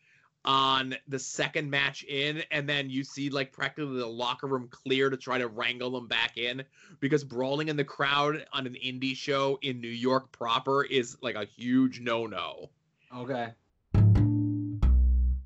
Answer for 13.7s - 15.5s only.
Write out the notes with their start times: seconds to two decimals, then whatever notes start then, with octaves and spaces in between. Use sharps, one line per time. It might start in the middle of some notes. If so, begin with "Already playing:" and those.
13.94 G#2 F3
14.15 A2 D4
14.82 B1